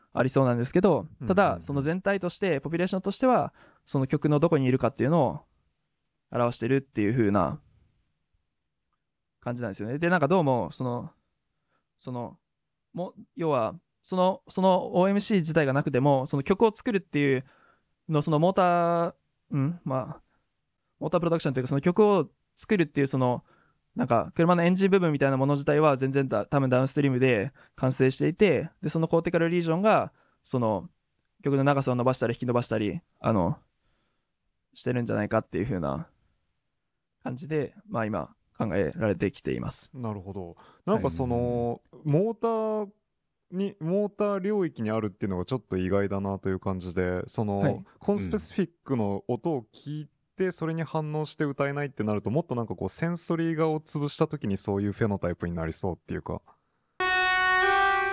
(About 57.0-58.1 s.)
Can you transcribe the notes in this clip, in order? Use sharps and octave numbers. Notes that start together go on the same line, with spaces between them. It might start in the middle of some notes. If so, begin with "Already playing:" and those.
Already playing: F#4
G4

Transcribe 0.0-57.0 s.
ありそうなんですけど、ただう、んその全体として、ポピュレーションとしては、その曲のどこにいるかっていうのを表してるっていう風な感じなんですよね。で、なんかどうも、その、その、も、要は、その、その OMC 自体がなくても、その曲を作るっていう の、そのモーター、うんまあ、モータープロダクションというか、その曲を作るっていう、その、なんか、車のエンジン部分みたいなもの自体は全然だ、多分ダウンストリームで完成していて、で、そのコーティカルリージョンが、その、曲の長さを伸ばしたり引き伸ばしたり、あの、してるんじゃないかっていう風な感じで、まあ今考えられてきています。なるほど。なんかその、モーターに、モーター領域にあるっていうのがちょっと意外だなという感じで、その、はいコンスペシフィックの音を聞いて、それに反応して歌えないってなると、もっとなんかこう、センソリー画を潰した時にそういうフェノタイプになりそうっていうか。